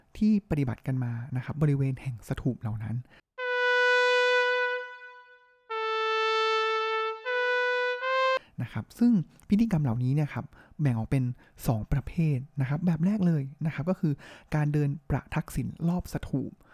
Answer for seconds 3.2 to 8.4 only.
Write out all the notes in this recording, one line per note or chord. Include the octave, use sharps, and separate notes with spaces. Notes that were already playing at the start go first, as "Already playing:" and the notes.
B4
A4
B4
C5